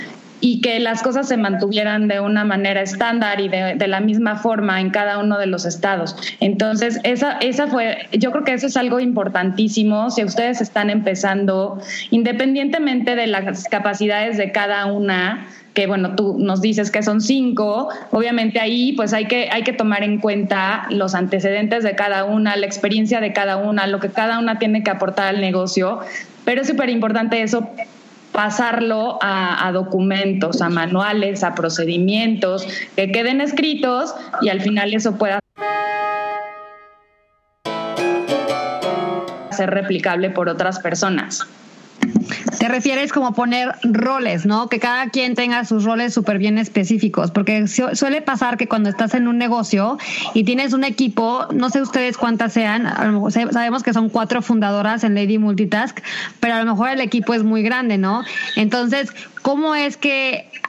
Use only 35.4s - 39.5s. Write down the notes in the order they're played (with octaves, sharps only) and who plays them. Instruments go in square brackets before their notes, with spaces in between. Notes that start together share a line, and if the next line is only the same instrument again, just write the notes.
[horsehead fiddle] G#4 D#5
[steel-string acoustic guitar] E3 A3 C4 C#4 E4
D#2 F3 G3 G4 G#4 G#5
G3 C4 D4 A4 C#5 E5
C3 A4 D5 F#5
D#3 F#3 G#3 F4 G#4 C#5
C3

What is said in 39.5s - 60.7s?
ser replicable por otras personas. Te refieres como poner roles, ¿no? Que cada quien tenga sus roles súper bien específicos, porque suele pasar que cuando estás en un negocio y tienes un equipo, no sé ustedes cuántas sean, sabemos que son cuatro fundadoras en Lady Multitask, pero a lo mejor el equipo es muy grande, ¿no? Entonces, ¿cómo es que,